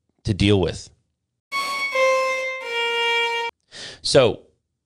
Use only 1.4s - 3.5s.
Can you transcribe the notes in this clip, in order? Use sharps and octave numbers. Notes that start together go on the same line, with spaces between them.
C#6
C5
A#4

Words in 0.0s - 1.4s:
to deal with.